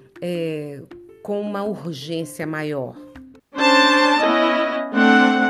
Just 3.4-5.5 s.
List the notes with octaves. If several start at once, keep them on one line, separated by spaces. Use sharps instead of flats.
C#4 D4 C5 A5
B3 C#4 E4 D#5
A3 C4 D4 F#5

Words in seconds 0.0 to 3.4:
é, com uma urgência maior?